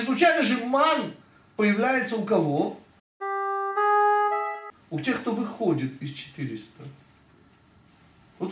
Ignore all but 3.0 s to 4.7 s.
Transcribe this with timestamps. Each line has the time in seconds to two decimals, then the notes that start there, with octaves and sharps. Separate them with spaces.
3.21 G4
3.76 G#4
4.31 E5